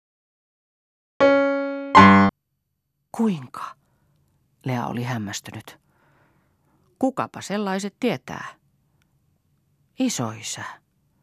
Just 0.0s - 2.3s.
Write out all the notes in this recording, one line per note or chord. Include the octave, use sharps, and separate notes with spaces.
C#4
G2 C6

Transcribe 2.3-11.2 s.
Kuinka? Lea oli hämmästynyt. Kukapa sellaiset tietää? Isoisä.